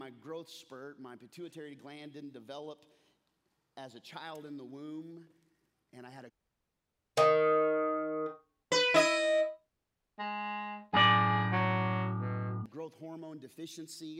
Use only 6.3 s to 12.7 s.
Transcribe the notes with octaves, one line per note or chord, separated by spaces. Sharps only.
D#3
B4
E4 D#5
G#3
F#2 A2 G#4 D5
F#3
B2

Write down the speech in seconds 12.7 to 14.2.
growth hormone deficiency,